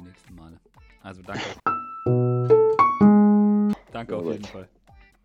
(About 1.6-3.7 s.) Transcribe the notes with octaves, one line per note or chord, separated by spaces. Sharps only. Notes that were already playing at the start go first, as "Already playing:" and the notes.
E6
B2
A4
C#6
G#3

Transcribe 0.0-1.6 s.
nächsten Male. Also danke,